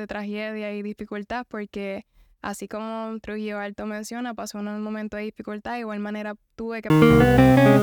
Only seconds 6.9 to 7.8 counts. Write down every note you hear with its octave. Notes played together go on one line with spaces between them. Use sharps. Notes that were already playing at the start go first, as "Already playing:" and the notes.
Already playing: D#3
A#3
C2
B3
C3 C4
C#4
G#3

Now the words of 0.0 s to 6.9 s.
de tragedia y dificultad, porque Así como Trujillo Alto menciona, pasó un momento de dificultad, de igual manera tuve que